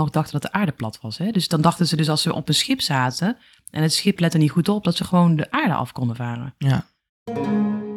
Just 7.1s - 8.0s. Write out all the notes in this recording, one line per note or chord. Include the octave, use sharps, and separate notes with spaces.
A#3
C#3
G#3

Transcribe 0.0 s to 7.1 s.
nog dachten dat de aarde plat was. Hè? Dus dan dachten ze dus als ze op een schip zaten en het schip lette niet goed op, dat ze gewoon de aarde af konden varen. Ja,